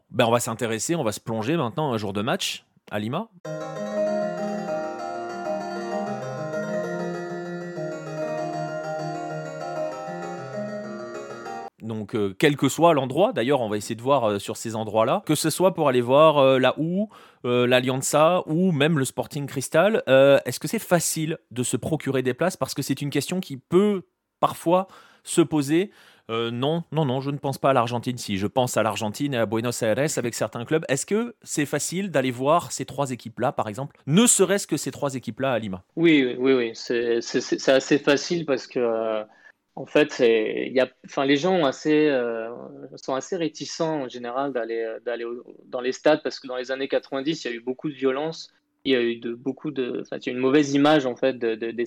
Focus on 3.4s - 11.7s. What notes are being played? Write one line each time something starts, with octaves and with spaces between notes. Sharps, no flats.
D#3 C5
C4 C#5
G#3 C5
C#5
G#3
D#4
G#3 F4
F3
G#3 G4
G#4
G4
F3
G4
A#2 D#4
C4
C4 F4
A#2
G3 F4
G3 D#4
G3 F4
F4
A#3
F4
G#3 G4
C3 G#4
C3 C5
D#3
G#3 A#4
C5
F3
D#5
F3 A#4
F3 G#4
F3 G#4
F3
F3
F3
D#3
C#4
D#3 G#4
D#4
A#3
D#4
D#3 F4
D#3 F4
D#3
D#3 G4
D#3 F4
C#4
D#3
C#4
C4 F4
C4 D#4
C4 G4
F3
C#4 G#4
C3
G#3
G#3
A#2
A#2
C#4 G#4
A#2 G#4
A#3 G4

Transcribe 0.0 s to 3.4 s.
Ben, on va s'intéresser, on va se plonger maintenant un jour de match à Lima.